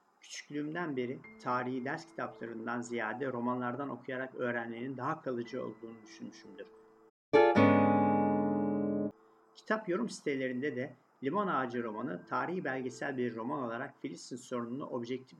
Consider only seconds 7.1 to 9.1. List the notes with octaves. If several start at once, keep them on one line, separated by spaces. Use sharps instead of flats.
F4 G#4 A4 D5
G#2 D3 G#3 B3 C#4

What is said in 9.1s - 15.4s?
Kitap yorum sitelerinde de Limon Ağacı romanı tarihi belgesel bir roman olarak Filistin sorununu objektif